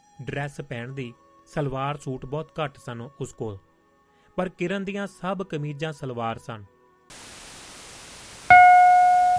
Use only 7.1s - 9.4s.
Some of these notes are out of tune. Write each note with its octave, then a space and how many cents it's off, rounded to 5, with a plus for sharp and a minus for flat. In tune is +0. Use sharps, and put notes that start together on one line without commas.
F#5 -40